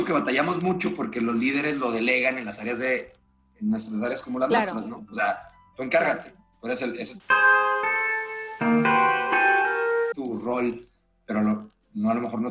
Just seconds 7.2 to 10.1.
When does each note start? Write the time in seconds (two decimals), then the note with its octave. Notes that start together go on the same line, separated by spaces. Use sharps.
7.30 G#4 C5
7.83 A4
8.61 D#3 A#3
8.85 F#4 G4 B4 C5
9.32 F#4 G4 A4 G#5
9.65 A#4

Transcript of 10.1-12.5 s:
tu rol, pero no, a lo mejor no